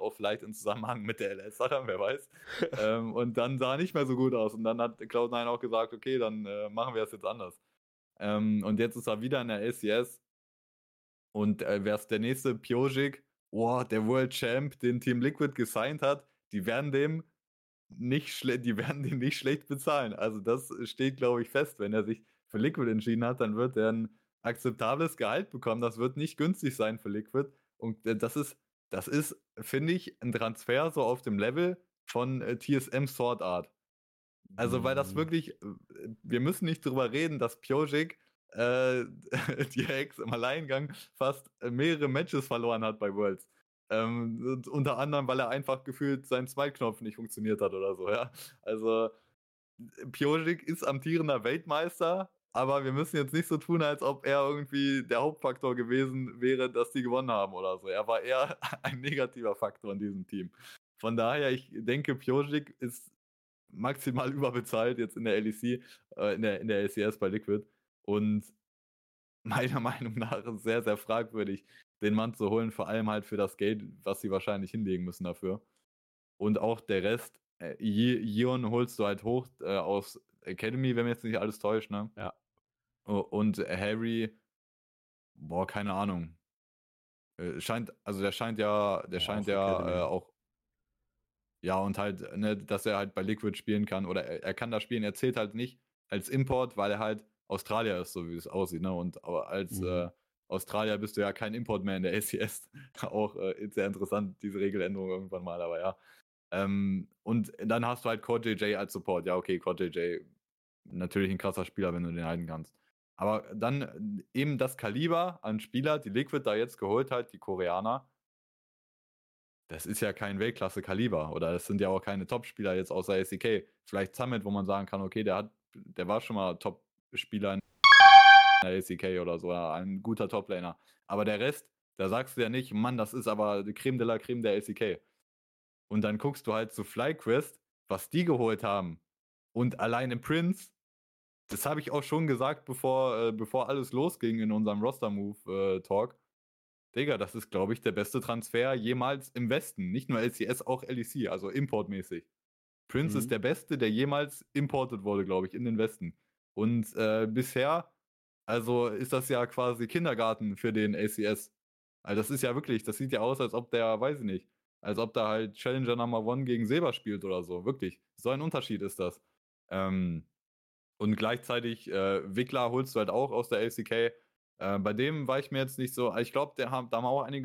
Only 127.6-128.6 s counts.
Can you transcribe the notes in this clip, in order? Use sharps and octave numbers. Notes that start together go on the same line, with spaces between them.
C#6
G#6
G5